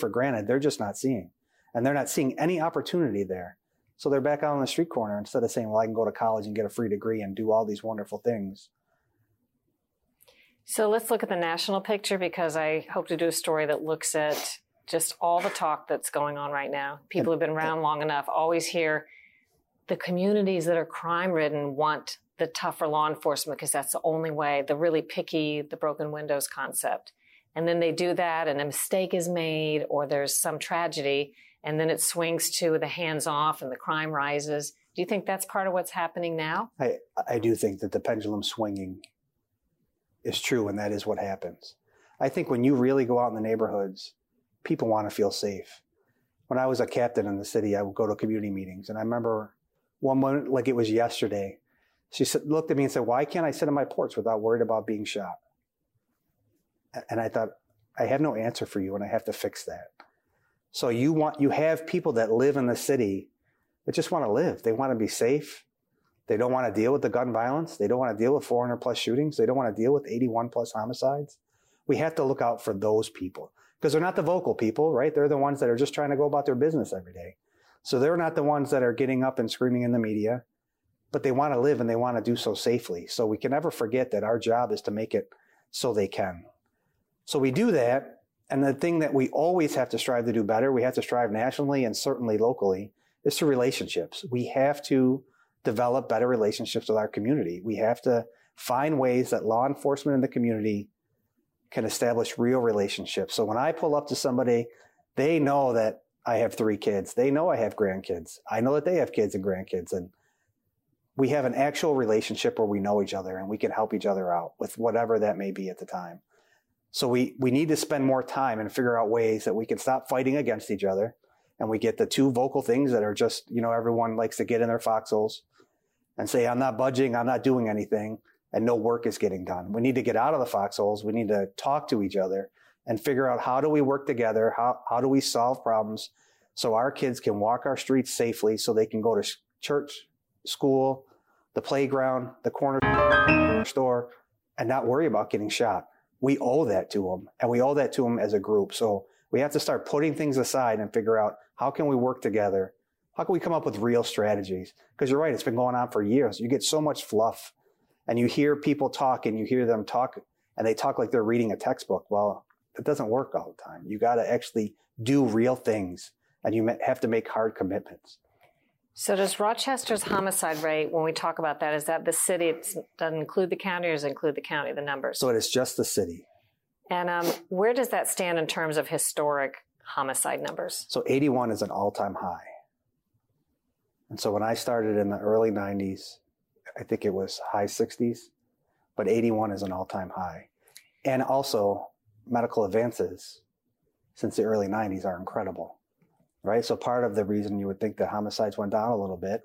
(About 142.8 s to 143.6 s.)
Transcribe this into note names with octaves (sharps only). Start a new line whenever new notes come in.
C#2
D5 C6 E6
D#6 G6 G#6
E2 D#4 D#7 E7
A2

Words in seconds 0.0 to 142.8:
for granted, they're just not seeing. And they're not seeing any opportunity there. So they're back out on the street corner instead of saying, well, I can go to college and get a free degree and do all these wonderful things. So let's look at the national picture because I hope to do a story that looks at just all the talk that's going on right now. People who've been around long enough always hear the communities that are crime ridden want the tougher law enforcement because that's the only way, the really picky, the broken windows concept. And then they do that and a mistake is made or there's some tragedy and then it swings to the hands off and the crime rises. Do you think that's part of what's happening now? I, I do think that the pendulum swinging is true and that is what happens. I think when you really go out in the neighborhoods, people want to feel safe. When I was a captain in the city, I would go to community meetings and I remember one moment like it was yesterday. She said, looked at me and said, why can't I sit on my porch without worried about being shot? And I thought, I have no answer for you and I have to fix that. So you want, you have people that live in the city that just want to live. They want to be safe. They don't want to deal with the gun violence. They don't want to deal with 400 plus shootings. They don't want to deal with 81 plus homicides. We have to look out for those people because they're not the vocal people, right? They're the ones that are just trying to go about their business every day. So they're not the ones that are getting up and screaming in the media, but they want to live and they want to do so safely. So we can never forget that our job is to make it so they can. So we do that. And the thing that we always have to strive to do better, we have to strive nationally and certainly locally, is to relationships. We have to develop better relationships with our community. We have to find ways that law enforcement in the community can establish real relationships. So when I pull up to somebody, they know that I have three kids. They know I have grandkids. I know that they have kids and grandkids and we have an actual relationship where we know each other and we can help each other out with whatever that may be at the time. So we, we need to spend more time and figure out ways that we can stop fighting against each other. And we get the two vocal things that are just, you know, everyone likes to get in their foxholes and say, I'm not budging. I'm not doing anything and no work is getting done. We need to get out of the foxholes. We need to talk to each other and figure out how do we work together? How, how do we solve problems so our kids can walk our streets safely so they can go to church school, the playground, the corner